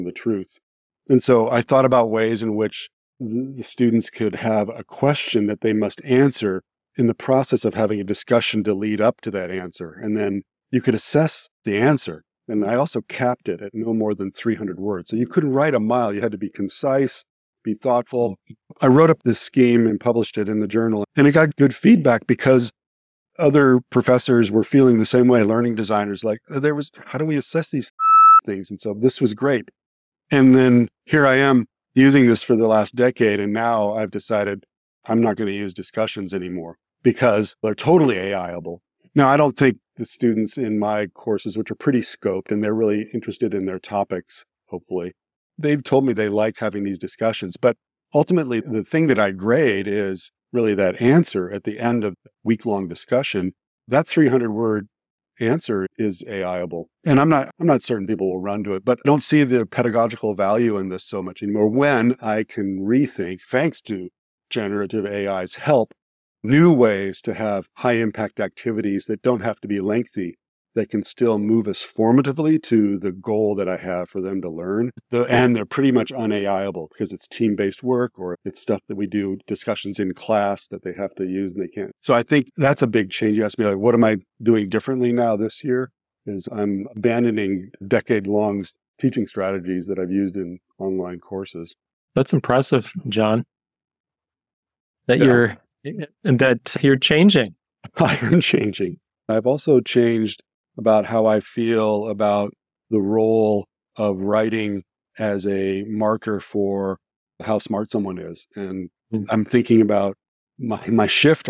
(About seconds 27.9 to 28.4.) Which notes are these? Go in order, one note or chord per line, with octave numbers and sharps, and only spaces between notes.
E6